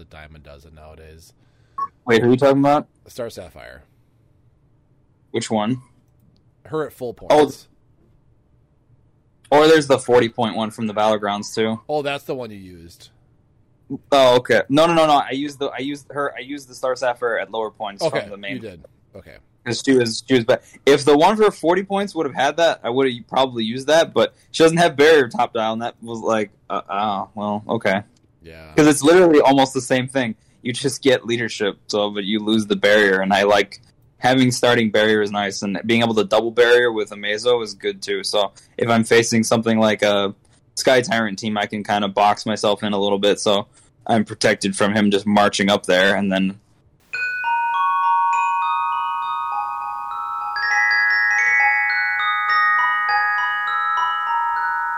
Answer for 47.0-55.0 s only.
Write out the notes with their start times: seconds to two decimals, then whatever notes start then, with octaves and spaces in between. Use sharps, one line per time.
47.13 F#6 D#7
47.44 A#5
47.74 C#6
48.03 A#5
48.33 B5 D#7
48.62 D#6
48.92 B5
49.22 D#6
49.52 G#5
49.82 G#5
50.11 E6
50.41 G#5
50.56 G#6
50.63 A#6
50.70 G#5 B6
50.91 G#6
51.00 F#6
51.10 A#6
51.31 G#5 B6
51.38 C#7
51.46 B6
51.60 G#5
51.90 F#6
52.19 D#6
52.49 D#6 A#6
52.79 B5
53.09 G#5 G#6
53.38 B5
53.67 E6
53.97 B5
54.27 A#5
54.56 F#6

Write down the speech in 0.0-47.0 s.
dime a dozen nowadays. Wait, who are you talking about? Star Sapphire. Which one? Her at full points. Or there's the forty point one from the battlegrounds too. Oh, that's the one you used. Oh, okay. No, no, no, no. I used the I used her. I used the Star Sapphire at lower points Okay, from the main you did. Okay. because she was she was bad. If the one for forty points would have had that, I would have probably used that. But she doesn't have barrier top dial, and that was like, uh, oh, well, okay, Yeah. because it's literally almost the same thing. You just get leadership, so but you lose the barrier, and I like having starting barrier is nice, and being able to double barrier with Amazo is good too. So if I'm facing something like a Sky Tyrant team, I can kind of box myself in a little bit, so I'm protected from him just marching up there, and then